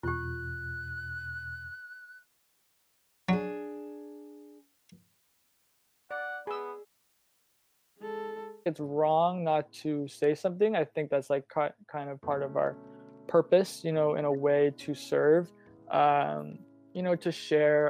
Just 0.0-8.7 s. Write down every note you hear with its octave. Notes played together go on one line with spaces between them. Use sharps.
E2 B2 F4 G4 F#6
F#3 D4 G#4
D5 F#5
B3 G#4 E6
G#3 A4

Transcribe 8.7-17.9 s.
it's wrong not to say something. I think that's like kind of part of our purpose, you know, in a way to serve, um, you know, to share